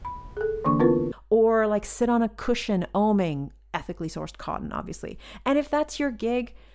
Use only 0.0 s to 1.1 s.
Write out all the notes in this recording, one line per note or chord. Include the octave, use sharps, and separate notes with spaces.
B5
G#4 A4
D3 E3 A#3 D4 C#6
B3 C4 E4 F4 A#4 B4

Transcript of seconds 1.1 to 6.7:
or like sit on a cushion oming ethically sourced cotton, obviously. And if that's your gig,